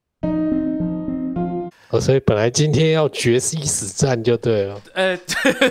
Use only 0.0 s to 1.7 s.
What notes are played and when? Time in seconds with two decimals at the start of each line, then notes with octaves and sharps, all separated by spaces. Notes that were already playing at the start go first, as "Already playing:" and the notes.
0.23 F3 D#4
0.52 C4
0.80 F3
1.08 C4
1.36 F3 F4